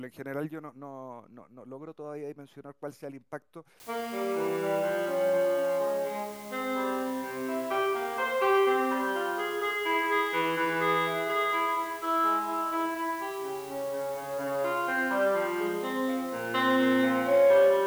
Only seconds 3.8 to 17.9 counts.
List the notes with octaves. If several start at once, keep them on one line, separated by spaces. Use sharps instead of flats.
A#3
G3
E3
G3
F3
C#4
F3
C#4
G#3
G#3
G#3
C4
G3
C3
C3
E4
G4
A#3
C5
G4
C4
G3
F4
G#4
G#4
E4
G#4
E3
E3
G#4
E4
G#4
E4
E4
E4
G#3
E4
E4
E4
G4
C#3
C#4
C#3
C#3
C#3
F4
C4
G3
F3
G#3
C4
F3
A#2
C4
A#2
F3
C#4
G3